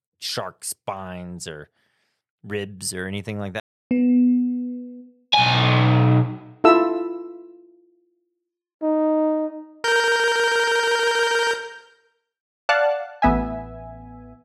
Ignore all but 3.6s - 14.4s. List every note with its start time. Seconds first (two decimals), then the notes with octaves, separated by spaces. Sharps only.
3.91 B3
5.33 B1 G#5
6.64 E4 F4 A4 E5 E6
8.82 D#4
9.84 A#4 G6
12.69 D5 F5 F#5 A5 F#6
13.22 A1 B3 E5 G#5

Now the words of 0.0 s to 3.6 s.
shark spines or ribs or anything like that.